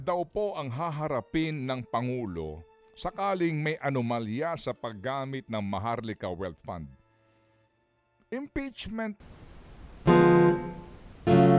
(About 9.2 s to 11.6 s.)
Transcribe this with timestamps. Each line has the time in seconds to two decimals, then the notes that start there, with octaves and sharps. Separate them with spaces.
10.06 D3 F3 G#3 B3
11.27 C#3 F#3 A3 F4